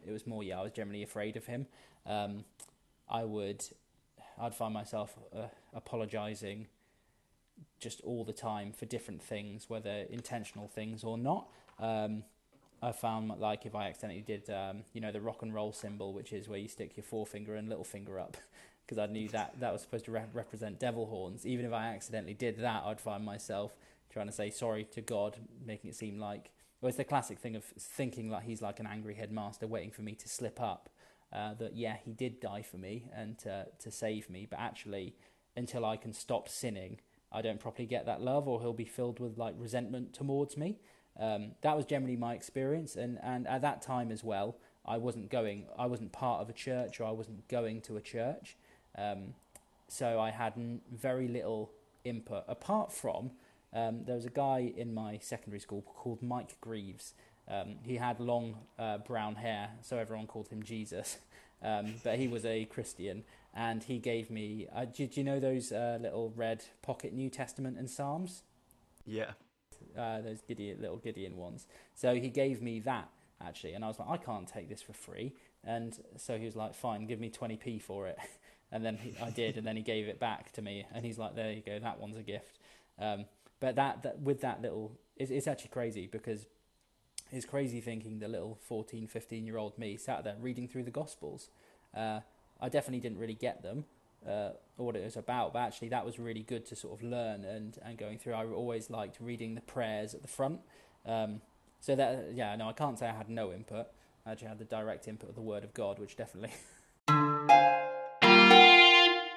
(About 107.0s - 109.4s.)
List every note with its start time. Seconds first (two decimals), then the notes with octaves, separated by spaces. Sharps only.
107.08 D3
107.49 C5 F5 G#5
108.23 G3 A#3 F4
108.50 A#4 F#5 G5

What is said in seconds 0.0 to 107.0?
It was more, yeah, I was generally afraid of Him. Um, I would, I'd find myself uh, apologizing just all the time for different things, whether intentional things or not. Um, I found like if I accidentally did, um, you know, the rock and roll symbol, which is where you stick your forefinger and little finger up, because I knew that that was supposed to re- represent devil horns. Even if I accidentally did that, I'd find myself trying to say sorry to God, making it seem like well, it's the classic thing of thinking like he's like an angry headmaster waiting for me to slip up uh, that yeah he did die for me and to, to save me. But actually until i can stop sinning i don't properly get that love or he'll be filled with like resentment towards me. Um, that was generally my experience. And, and at that time as well i wasn't going i wasn't part of a church or i wasn't going to a church. Um, so i had very little input. Apart from um, there was a guy in my secondary school called mike greaves um, he had long uh, brown hair, so everyone called him Jesus. Um, but he was a Christian, and he gave me. Uh, do, do, you know those uh, little red pocket New Testament and Psalms? Yeah. Uh, those Gideon, little Gideon ones. So he gave me that actually, and I was like, I can't take this for free. And so he was like, fine, give me 20p for it. And then he, I did, and then he gave it back to me, and he's like, there you go, that one's a gift. Um, but that, that with that little, it's, it's actually crazy because is crazy thinking the little 14, 15 year old me sat there reading through the Gospels. Uh, I definitely didn't really get them uh, or what it was about, but actually that was really good to sort of learn and, and going through. I always liked reading the prayers at the front. Um, so that, yeah, no, I can't say I had no input. I actually had the direct input of the Word of God, which definitely,